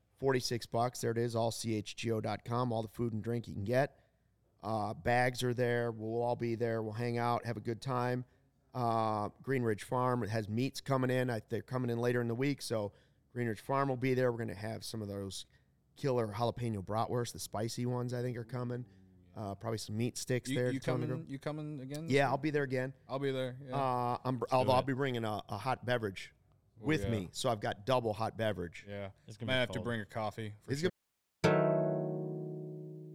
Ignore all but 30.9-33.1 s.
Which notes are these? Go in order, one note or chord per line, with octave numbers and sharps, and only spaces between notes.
D#3 F#3 A3 D#4 E4 B4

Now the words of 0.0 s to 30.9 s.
46 bucks. There it is, all chgo.com, all the food and drink you can get. Uh, bags are there. We'll all be there. We'll hang out, have a good time. Uh, Greenridge Farm it has meats coming in. I, they're coming in later in the week, so Greenridge Farm will be there. We're going to have some of those killer jalapeno bratwurst, the spicy ones. I think are coming. Uh, probably some meat sticks You, there. you to the coming? You coming again? Yeah, I'll be there again. I'll be there. Yeah. Uh, I'm, although I'll be bringing a, a hot beverage with yeah. me, so I've got double hot beverage. yeah, It's gonna might be have to cold. bring a coffee. For It's sure.